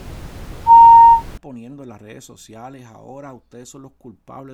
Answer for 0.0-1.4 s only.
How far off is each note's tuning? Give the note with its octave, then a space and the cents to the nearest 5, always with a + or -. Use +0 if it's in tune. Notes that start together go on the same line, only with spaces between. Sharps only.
A#5 -15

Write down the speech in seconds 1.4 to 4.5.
poniendo en las redes sociales, ahora ustedes son los culpables